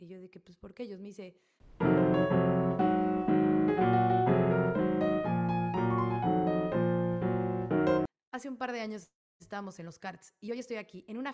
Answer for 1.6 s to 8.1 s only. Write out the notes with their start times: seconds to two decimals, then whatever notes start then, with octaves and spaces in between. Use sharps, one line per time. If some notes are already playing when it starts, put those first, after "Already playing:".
1.80 F2 C3 D#3 F#3 A#4
1.97 C5
2.14 C#5
2.30 F2 C3 F#3
2.79 G#2 F#3 F#4
3.28 G#2 D#3 F#3
3.68 G#4
3.77 A#2 F#3 F#4
3.93 F#4
4.10 F#4
4.26 F2 C3 F#3 G#4
4.51 A#4
4.75 G#2 D#3 F#3 C5
5.01 D#5
5.24 A#2 F3 G#5
5.49 G#5
5.74 A#2 F#3 A#5
5.90 C#6
5.98 C6
6.10 G#5
6.22 F2 D#3 F#3 F#5
6.47 D#5
6.72 A#2 F3 C5
7.21 A#2 F#3
7.71 F#2 D#3 F#3 A#4
7.87 C5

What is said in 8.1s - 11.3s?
hace un par de años estábamos en los karts y hoy estoy aquí en una